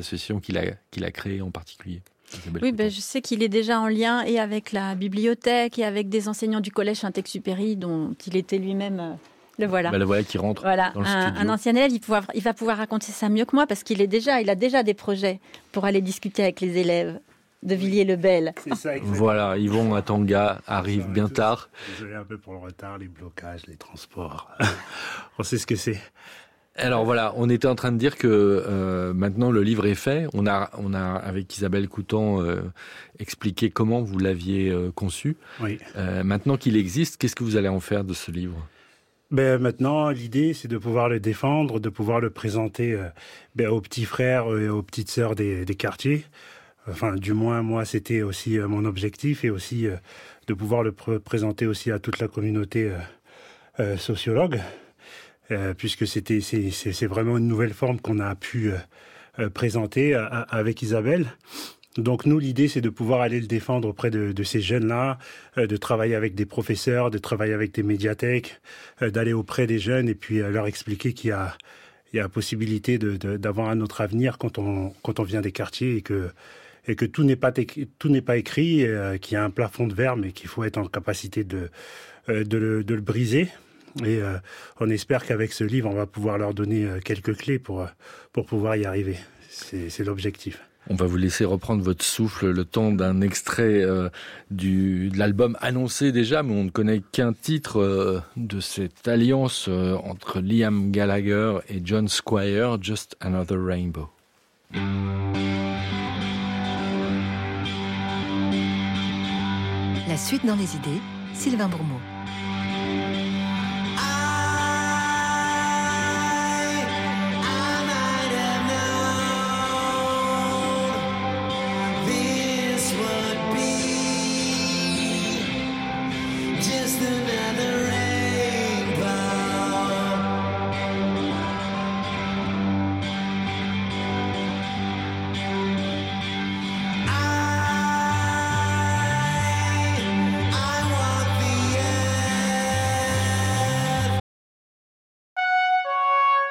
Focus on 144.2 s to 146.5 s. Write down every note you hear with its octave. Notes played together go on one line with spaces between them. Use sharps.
F#5
C#5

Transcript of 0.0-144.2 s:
associations qu'il a, qu'il a créées en particulier. Oui, ben, je sais qu'il est déjà en lien et avec la bibliothèque et avec des enseignants du collège Saint-Exupéry dont il était lui-même euh, le voilà. Ben, le voilà qui rentre. Voilà, dans le un, un, ancien élève, il, il, va pouvoir raconter ça mieux que moi parce qu'il est déjà, il a déjà des projets pour aller discuter avec les élèves de Villiers-le-Bel. Voilà, Yvon Atanga arrive bien tard. Désolé un peu pour le retard, les blocages, les transports. on sait ce que c'est. Alors voilà, on était en train de dire que euh, maintenant le livre est fait. On a, on a avec Isabelle Coutan euh, expliqué comment vous l'aviez euh, conçu. Oui. maintenant qu'il existe, qu'est-ce que vous allez en faire de ce livre? Ben maintenant, l'idée, c'est de pouvoir le défendre, de pouvoir le présenter ben, aux petits frères et aux petites sœurs des, des quartiers, Enfin, du moins, moi, c'était aussi mon objectif et aussi de pouvoir le présenter aussi à toute la communauté sociologue, puisque c'était c'est vraiment une nouvelle forme qu'on a pu présenter avec Isabelle. Donc nous, l'idée, c'est de pouvoir aller le défendre auprès de, de ces jeunes-là, euh, de travailler avec des professeurs, de travailler avec des médiathèques, euh, d'aller auprès des jeunes et puis euh, leur expliquer qu'il y a, il y a possibilité d'avoir de, un autre avenir quand on, quand on vient des quartiers et que, et que tout n'est pas, tout n'est pas écrit, qu'il y a un plafond de verre, mais qu'il faut être en capacité de, le, de le briser. Et on espère qu'avec ce livre, on va pouvoir leur donner quelques clés pour, pour pouvoir y arriver. C'est l'objectif. On va vous laisser reprendre votre souffle le temps d'un extrait euh, du, de l'album annoncé déjà, mais on ne connaît qu'un titre euh, de cette alliance euh, entre Liam Gallagher et John Squire, Just Another Rainbow. La suite dans les idées, Sylvain Bourmeau.